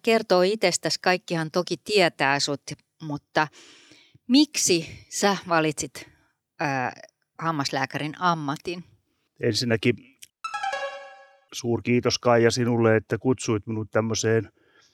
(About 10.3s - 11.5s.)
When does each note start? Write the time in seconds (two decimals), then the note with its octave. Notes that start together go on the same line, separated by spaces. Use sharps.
10.44 E6
10.54 G#5
10.63 G5
10.73 C#5